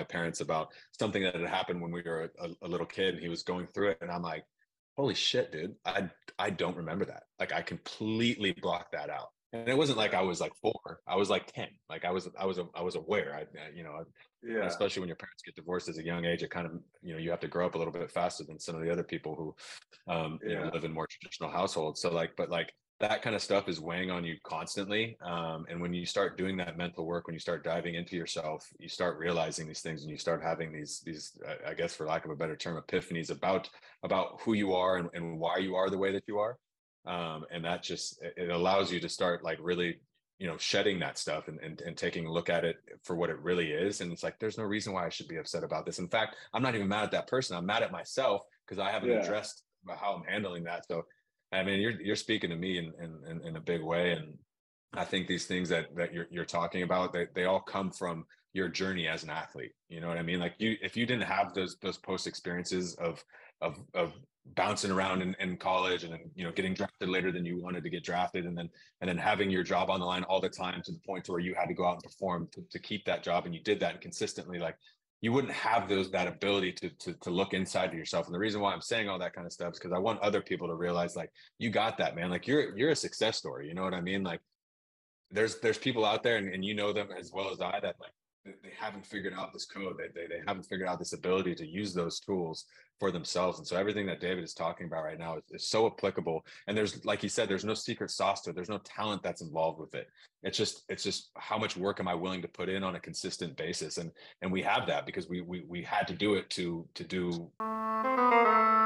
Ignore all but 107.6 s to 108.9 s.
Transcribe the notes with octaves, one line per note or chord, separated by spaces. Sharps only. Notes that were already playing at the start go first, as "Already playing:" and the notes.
Already playing: A3
C4
B3
A#3
A3